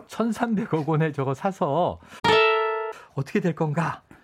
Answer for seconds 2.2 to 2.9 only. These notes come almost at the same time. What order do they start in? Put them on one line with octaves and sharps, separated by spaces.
A#4 A4 E5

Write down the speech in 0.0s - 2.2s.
1,300억 원에 저거 사서